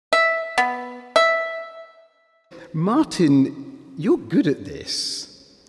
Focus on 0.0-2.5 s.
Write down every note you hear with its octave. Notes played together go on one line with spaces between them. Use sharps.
E5
B3
E5